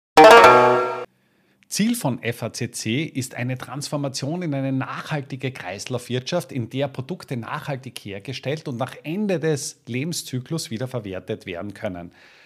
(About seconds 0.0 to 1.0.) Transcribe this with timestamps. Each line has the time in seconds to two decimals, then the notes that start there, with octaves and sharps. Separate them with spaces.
0.17 D#3
0.24 A3
0.31 A#3
0.37 F#3
0.44 B2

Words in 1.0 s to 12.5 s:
Ziel von FACC ist eine Transformation in eine nachhaltige Kreislaufwirtschaft, in der Produkte nachhaltig hergestellt und nach Ende des Lebenszyklus wiederverwertet werden können.